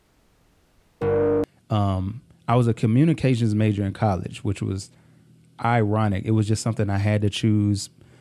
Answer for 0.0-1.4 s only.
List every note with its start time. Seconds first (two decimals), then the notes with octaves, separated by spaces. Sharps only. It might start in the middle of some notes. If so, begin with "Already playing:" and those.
1.01 G1 A#4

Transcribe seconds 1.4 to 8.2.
Um, I was a communications major in college, which was ironic. It was just something I had to choose